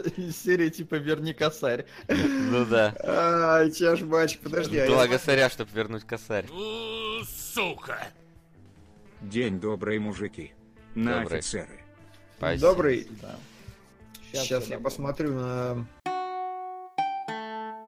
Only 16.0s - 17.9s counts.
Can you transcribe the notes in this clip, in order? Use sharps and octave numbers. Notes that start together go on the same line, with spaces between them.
F#4
G5
A3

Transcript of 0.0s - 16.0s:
из серии типа «Верни косарь». Ну да. Ай, чашбач, подожди. Два косаря, чтобы вернуть косарь. Сука! День добрый, мужики. На добрый. офицеры. Спасибо. Добрый. Да. Сейчас, Сейчас я посмотрю на